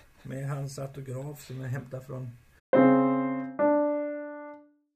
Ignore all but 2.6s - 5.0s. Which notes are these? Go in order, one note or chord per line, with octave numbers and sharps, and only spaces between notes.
C#3 C4 C5
D4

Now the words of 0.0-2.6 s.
med hans autograf som jag hämtade från